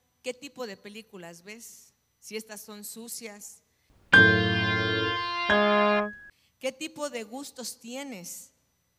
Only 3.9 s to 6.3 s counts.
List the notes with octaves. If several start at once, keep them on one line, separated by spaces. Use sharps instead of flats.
F#2 A2 F4 G6
G#3 G#6